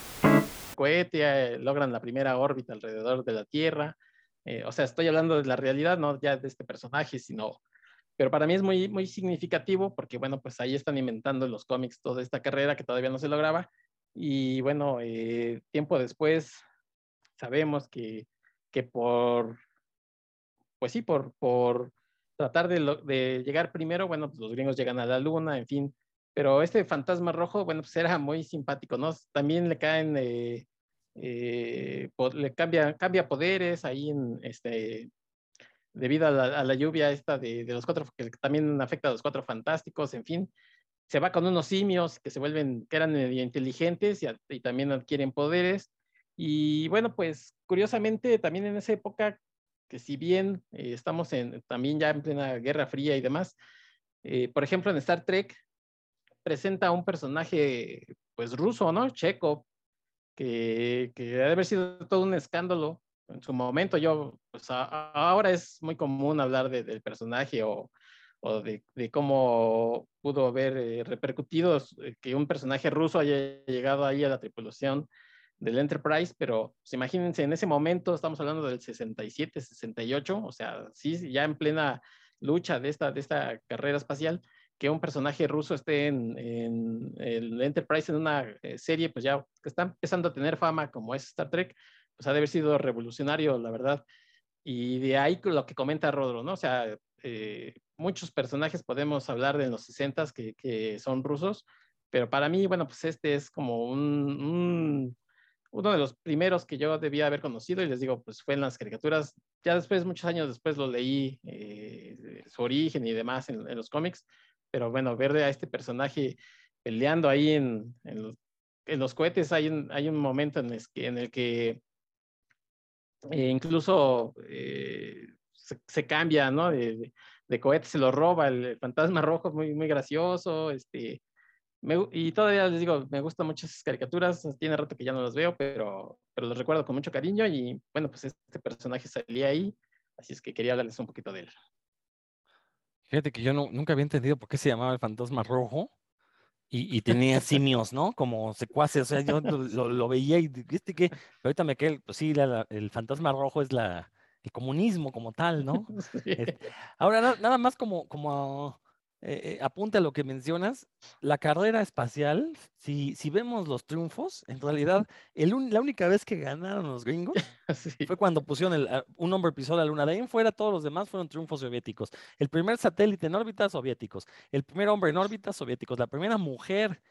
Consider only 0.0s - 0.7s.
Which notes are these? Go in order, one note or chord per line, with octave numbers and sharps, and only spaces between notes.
D3 G#3 C#4 E4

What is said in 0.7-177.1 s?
cohete, eh, logran la primera órbita alrededor de la Tierra. Eh, o sea, estoy hablando de la realidad, no ya de este personaje, sino... Pero para mí es muy, muy significativo porque, bueno, pues ahí están inventando en los cómics toda esta carrera que todavía no se lograba. Y bueno, tiempo después sabemos que, que por, pues sí, por, por tratar de, llegar primero, bueno, pues los gringos llegan a la luna, en fin, pero este fantasma rojo, bueno, pues era muy simpático, ¿no? También le caen, eh, eh, le cambia, cambia poderes ahí en, este, debido a la, lluvia esta de, los cuatro, que también afecta a los cuatro fantásticos, en fin, se va con unos simios que se vuelven, que eran inteligentes y, y también adquieren poderes, y bueno, pues curiosamente también en esa época, que si bien eh, estamos en, también ya en plena Guerra Fría y demás, eh, por ejemplo en Star Trek presenta un personaje pues ruso, ¿no? Checo, que, que debe haber sido todo un escándalo en su momento. Yo, pues ahora es muy común hablar de, del personaje o, o de, cómo pudo haber eh, repercutido que un personaje ruso haya llegado ahí a la tripulación del Enterprise, pero pues, imagínense, en ese momento estamos hablando del 67, 68, o sea, sí, ya en plena lucha de esta, de esta carrera espacial, que un personaje ruso esté en, en el Enterprise en una eh, serie, pues ya que está empezando a tener fama como es Star Trek, pues ha de haber sido revolucionario, la verdad. Y de ahí lo que comenta Rodro, ¿no? O sea, eh, muchos personajes podemos hablar de los 60 que, que son rusos, pero para mí, bueno, pues este es como un, un uno de los primeros que yo debía haber conocido y les digo, pues fue en las caricaturas. Ya después, muchos años después lo leí, eh, su origen y demás en, en, los cómics, pero bueno, ver a este personaje peleando ahí en, en, los, en los, cohetes, hay un, hay un momento en el que, el que eh, incluso eh, se, se, cambia, ¿no? De, de, de, se lo roba el fantasma rojo, muy, muy gracioso, este Me- y todavía les digo, me gustan mucho esas caricaturas, tiene rato que ya no las veo, pero, pero los recuerdo con mucho cariño y bueno, pues este personaje salía ahí, así es que quería hablarles un poquito de él. Fíjate que yo no- nunca había entendido por qué se llamaba el fantasma rojo y, y tenía simios, ¿no? Como secuaces, o sea, yo lo, lo- veía y ¿viste? Pero ahorita me quedé, pues sí, la- la- el fantasma rojo es la, el comunismo como tal, ¿no? Sí. Este, Ahora, na- nada más como, como eh, eh, apunte a lo que mencionas, la carrera espacial, si, si vemos los triunfos, en realidad, el un- la única vez que ganaron los gringos Sí. fue cuando pusieron el, un hombre pisó la luna. De ahí en fuera, todos los demás fueron triunfos soviéticos. El primer satélite en órbita, soviéticos. El primer hombre en órbita, soviéticos. La primera mujer